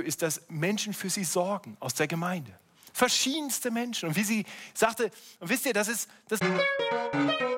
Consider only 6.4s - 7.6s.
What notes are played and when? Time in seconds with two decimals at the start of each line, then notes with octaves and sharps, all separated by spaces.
6.41 F3
6.58 C#5
6.79 A#4
6.91 A#3
7.13 C#3
7.28 D#5
7.40 B3